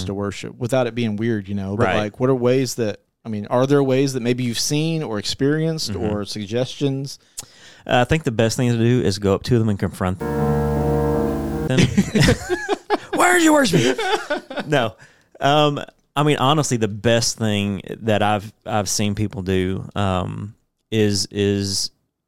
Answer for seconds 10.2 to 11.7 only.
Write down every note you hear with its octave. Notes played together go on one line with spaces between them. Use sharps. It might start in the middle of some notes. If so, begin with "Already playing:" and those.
Already playing: D2 D3 F3 A#3 A4
D2
D3 F3 A#3
A1
D#3